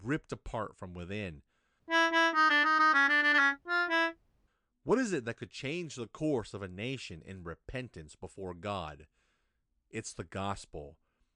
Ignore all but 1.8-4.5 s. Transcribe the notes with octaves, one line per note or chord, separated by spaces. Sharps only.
E4
E4
D#4
D4
D#4
D#4
C#4
D4
D4
D4
C#4
F4
E4